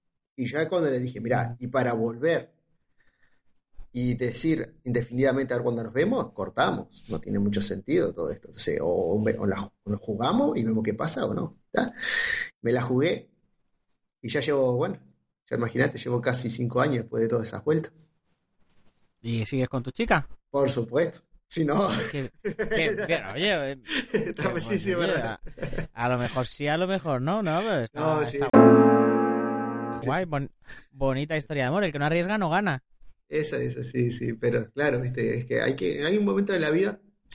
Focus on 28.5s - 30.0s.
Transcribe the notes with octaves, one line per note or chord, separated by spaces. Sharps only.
A#2 A3 C4 C#4